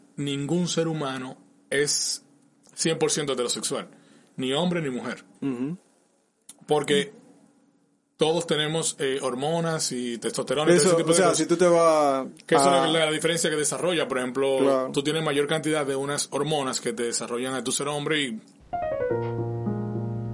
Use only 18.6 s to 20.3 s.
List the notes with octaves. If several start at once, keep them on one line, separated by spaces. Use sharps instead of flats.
F5
D#5
C#5
B4
A#2 A#4
A#2
G#3
A#2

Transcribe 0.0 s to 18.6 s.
ningún ser humano es 100% heterosexual, ni hombre ni mujer. Porque todos tenemos eh, hormonas y testosterona y todo Eso, ese tipo o de sea, cosas. si tú te vas Que eso es la, la diferencia que desarrolla. Por ejemplo, Claro. tú tienes mayor cantidad de unas hormonas que te desarrollan a tu ser hombre y,